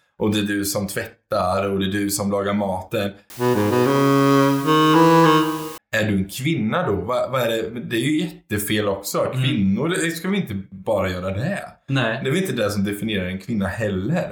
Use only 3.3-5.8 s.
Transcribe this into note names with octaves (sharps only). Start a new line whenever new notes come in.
B2
G#2
B2
C#3
D#3
E3
D#3